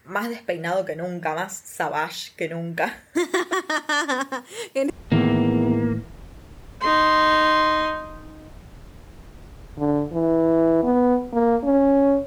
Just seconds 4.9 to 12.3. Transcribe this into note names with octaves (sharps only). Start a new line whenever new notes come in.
E2 A2 D#3 E3 A#3
D#4 C6
D3
E3
B3
A#3
C#4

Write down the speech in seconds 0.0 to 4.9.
más despeinado que nunca, más savage que nunca. en